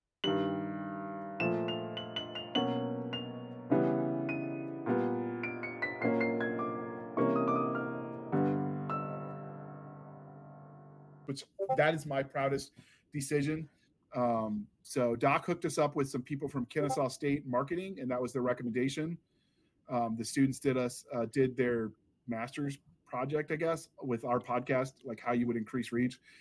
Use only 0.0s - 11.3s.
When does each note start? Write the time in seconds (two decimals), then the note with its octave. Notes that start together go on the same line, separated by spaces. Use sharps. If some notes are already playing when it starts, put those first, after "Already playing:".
0.24 G2 D#3 G3 F#7
1.40 A#2 F3 A3 E7
1.68 F7
1.97 F#7
2.16 F#7
2.35 F7
2.55 B2 F#3 A#3 C#4 F#7
3.13 F7
3.70 C#3 E3 G3 B3
4.29 D#7
4.86 A#2 G3 B3
5.43 D7
5.63 C#7
5.82 B6
6.01 A#2 F#3 A#3 C#4 C7
6.21 C7
6.41 G#6
6.59 D6
7.17 C3 E3 G3 A#3 C#4 C#6
7.36 D#6
7.48 D6
7.56 D#6
7.75 F6
8.32 G2 D3 G3 B3
8.90 E6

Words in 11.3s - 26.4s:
Which that is my proudest decision. Um, so Doc hooked us up with some people from Kennesaw State marketing, and that was their recommendation. Um, the students did us uh, did their master's project, I guess, with our podcast, like how you would increase reach,